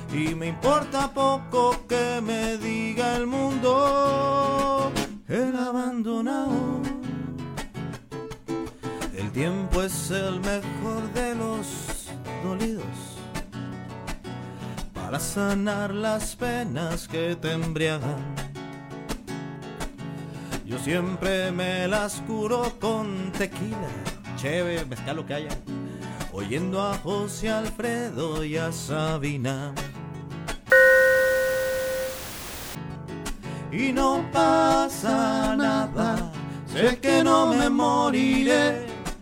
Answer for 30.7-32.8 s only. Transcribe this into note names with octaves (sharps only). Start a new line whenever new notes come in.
C5 F#6 A#6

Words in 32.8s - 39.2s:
Y no pasa nada, sé que no me moriré,